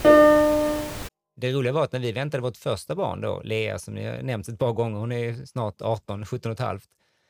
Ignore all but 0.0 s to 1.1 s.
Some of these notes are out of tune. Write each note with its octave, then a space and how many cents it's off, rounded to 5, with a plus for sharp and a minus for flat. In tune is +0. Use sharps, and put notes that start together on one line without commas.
D4 +40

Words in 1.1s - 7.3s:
det roliga var att när vi väntade vårt första barn då, Lea som ni har nämnt ett par gånger, hon är snart 18, 17 och ett halvt.